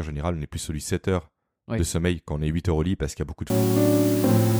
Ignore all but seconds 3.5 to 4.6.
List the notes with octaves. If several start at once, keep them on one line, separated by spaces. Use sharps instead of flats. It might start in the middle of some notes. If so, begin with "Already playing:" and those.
Already playing: A2 F#3 C#4
D4
A2 F3 C4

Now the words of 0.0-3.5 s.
En général, on est plus sur du 7 heures Oui. de sommeil quand on est 8 heures au lit, parce qu'il y a beaucoup de